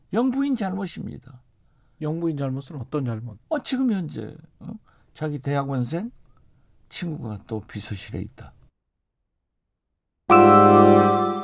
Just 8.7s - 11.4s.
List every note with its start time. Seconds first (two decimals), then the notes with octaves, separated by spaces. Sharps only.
10.30 G#2 G3 F4 F#5 C6 D6 E6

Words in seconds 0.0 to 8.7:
영부인 잘못입니다. 영부인 잘못은 어떤 잘못? 어, 지금 현재 어? 자기 대학원생 친구가 또 비서실에 있다.